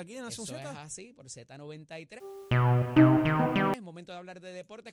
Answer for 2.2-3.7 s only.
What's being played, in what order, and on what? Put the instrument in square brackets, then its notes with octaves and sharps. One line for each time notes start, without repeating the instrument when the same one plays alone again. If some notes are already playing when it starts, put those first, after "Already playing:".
Already playing: [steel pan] G4
[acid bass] B2 [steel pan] D#5
[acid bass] C3 [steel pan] D#4
[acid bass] D#3
[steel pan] B3
[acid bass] G3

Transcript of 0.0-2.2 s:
de aquí de Eso Nación es Z. así, por Z93.